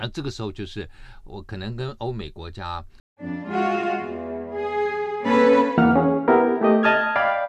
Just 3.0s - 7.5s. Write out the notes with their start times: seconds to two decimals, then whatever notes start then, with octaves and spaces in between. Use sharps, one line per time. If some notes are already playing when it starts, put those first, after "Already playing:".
3.20 F2 D4
3.50 G#3 F4 F#4
4.01 E2
4.54 G#4
5.22 A#3 C4 C#4 A4 B4
5.78 E2 E3 A#3 F#5 F6
5.96 C#4 G#4
6.28 B3 E4 G4 A#4
6.61 A3 G4 D#5
6.83 D#5 A5 D#6 F6 G#6
7.16 D5 F5 G5 B5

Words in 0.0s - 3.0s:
那这个时候就是我可能跟欧美国家，